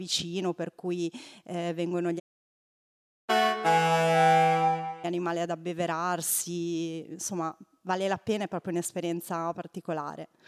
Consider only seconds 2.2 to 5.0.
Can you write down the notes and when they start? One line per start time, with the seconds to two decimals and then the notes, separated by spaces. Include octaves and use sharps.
3.29 A3 F#4
3.64 E3 G#5
4.13 G5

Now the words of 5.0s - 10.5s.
animali animali ad abbeverarsi, insomma vale la pena, è proprio un'esperienza particolare